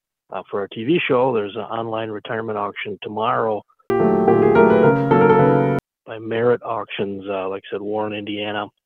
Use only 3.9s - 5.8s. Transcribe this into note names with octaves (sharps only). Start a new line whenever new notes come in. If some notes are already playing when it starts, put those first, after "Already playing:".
Already playing: A#2 G4
F#3 A3
A#2 G4
G#4
F#3 A3 A#4
B4
C#3 A#4
F#3 A#3 A4
A#4
A4
C#3 B4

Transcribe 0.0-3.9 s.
uh, for our TV show. There's an online retirement auction tomorrow